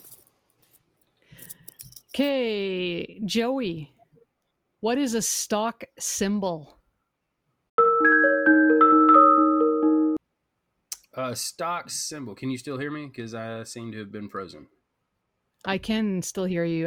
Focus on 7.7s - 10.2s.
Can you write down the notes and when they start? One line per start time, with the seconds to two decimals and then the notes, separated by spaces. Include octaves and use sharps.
7.78 A#4 E6
8.00 D#4 G#6
8.12 G6
8.24 C#5
8.46 D#4 G6
8.70 A#4
8.81 E6
8.92 D#4
9.09 E6
9.14 C#5 D#6
9.38 D#4
9.60 A#4
9.83 D#4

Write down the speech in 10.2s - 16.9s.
Uh, stock symbol. Can you still hear me? Because I seem to have been frozen. I can still hear you.